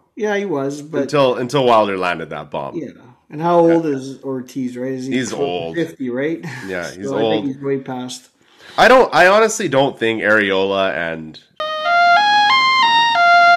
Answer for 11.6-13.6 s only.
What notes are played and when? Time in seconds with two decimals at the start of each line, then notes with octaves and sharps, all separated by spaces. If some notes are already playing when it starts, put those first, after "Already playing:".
Already playing: D#5
11.85 F5
12.17 G#5
12.50 C6
12.83 A#5
13.15 F5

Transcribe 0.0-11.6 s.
yeah, he was. But until until Wilder landed that bomb. yeah, and how old is Ortiz? Right? Is he He's old. Fifty, right? Yeah, he's So I old. think he's way past. I don't. I honestly don't think Arreola and